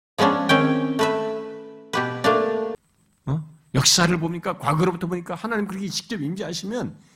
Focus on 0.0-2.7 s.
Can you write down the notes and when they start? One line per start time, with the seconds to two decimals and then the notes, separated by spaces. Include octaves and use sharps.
0.18 F3 G#3 B3 C#4 D4
0.49 D#3 C4 C#4 G5
0.99 A3 B4 E5
1.93 B2 G4 B4
2.24 A3 A#3 D4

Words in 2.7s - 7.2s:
어? 역사를 보니까 과거로부터 보니까 하나님 그렇게 직접 임재하시면